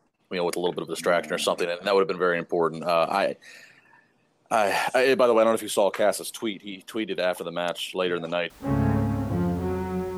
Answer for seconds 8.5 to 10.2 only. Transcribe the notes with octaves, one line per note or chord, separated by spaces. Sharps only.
C#2 G#2 C#3 A3 C4 C#4
F2 F3
F#3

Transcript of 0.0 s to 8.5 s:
you know, with a little bit of distraction or something, and that would have been very important. Uh, I I, I, by the way, I don't know if you saw Cass's tweet. He tweeted after the match later in the night.